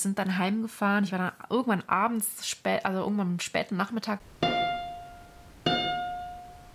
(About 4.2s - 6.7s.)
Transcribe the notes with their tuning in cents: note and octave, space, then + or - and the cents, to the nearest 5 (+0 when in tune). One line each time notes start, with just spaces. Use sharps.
F5 +10
F5 +40